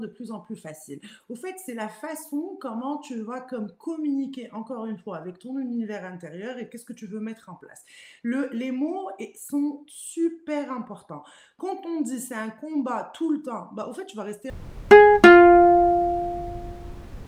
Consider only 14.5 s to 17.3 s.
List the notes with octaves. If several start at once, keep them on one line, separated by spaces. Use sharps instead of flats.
G#4
F4